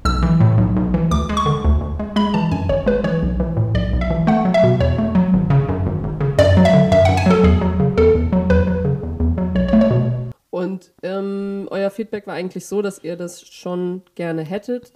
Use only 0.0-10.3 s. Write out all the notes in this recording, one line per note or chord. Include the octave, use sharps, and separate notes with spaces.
B1 E6
E3
A2
B1
B1
E3
D2 D6
G#3
C#6
D3
D2
D2
G#3
G#3 B5
E3 A5
F#2 G#5
G#1 C#5
G#3 B4
E3 C#5
B1
E3
A2
B1 D5
B1
E5
E3
A3 F#5
F#3
E5
B2
E2 C#5
A3
F#3
G#1
C#3
F#2
G#1
G#1
C#3
F#2 D5
F#3
E5
D3
F#2 E5
F#2 F#5
G#5
F#3 A4
E2 G#4
F#3
C#3
E2 A4
E2
F#3
E2 B4
F#3
C#3
E2
E2
F#3
B1 C#5
C#5
A3
C#5
B2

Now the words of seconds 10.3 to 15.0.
Und ähm, euer Feedback war eigentlich so, dass ihr das schon gerne hättet.